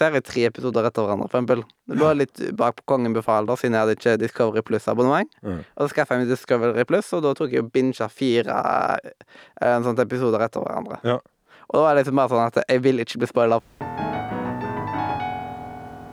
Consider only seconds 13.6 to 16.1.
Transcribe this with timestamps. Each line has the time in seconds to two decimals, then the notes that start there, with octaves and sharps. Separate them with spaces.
13.81 E1 A5
13.97 E2 D#3 A3 G#5
14.13 A1 F#5
14.29 G#2 F#3 B3
14.45 B1 A5
14.61 A2 G#3 A5
14.77 G#1 B5
14.87 A5
14.93 F#2 D#3 F#5
14.98 G#5
15.09 E1 G#5
15.20 F#5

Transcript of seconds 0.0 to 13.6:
ser jeg tre episoder etter hverandre. For eksempel. Det lå litt bak på Kongen befaler, siden jeg hadde ikke Discovery Plus-abonnement. Mm. Og så skaffa jeg meg Discovery Plus, og da tok jeg og binga fire eh, en sånn episoder etter hverandre. Ja. Og da var det liksom bare sånn at jeg vil ikke bli spoila